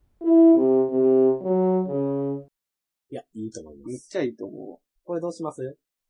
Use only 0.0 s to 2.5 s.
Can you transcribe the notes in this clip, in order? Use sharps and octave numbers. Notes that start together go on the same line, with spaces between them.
E4
C3
C3
F#3
C#3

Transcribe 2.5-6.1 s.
いや、いいと思います。めっちゃいいと思これどうします？